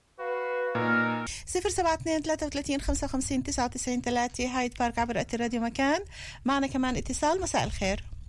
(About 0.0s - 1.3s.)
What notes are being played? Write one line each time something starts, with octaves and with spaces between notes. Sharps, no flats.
F#4 B4 F5
A#2 D#4 A#4 F6